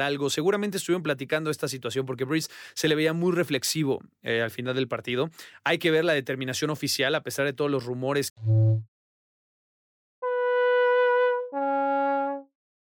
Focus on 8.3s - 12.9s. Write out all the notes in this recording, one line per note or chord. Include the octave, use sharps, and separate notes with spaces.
A2
B4
C#4